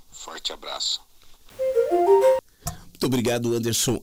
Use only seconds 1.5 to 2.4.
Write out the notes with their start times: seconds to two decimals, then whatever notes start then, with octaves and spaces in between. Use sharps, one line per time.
1.59 C5
1.75 A#4 C5
1.86 D5
1.90 F4 F5
2.06 G4 A#5
2.22 C5 A#5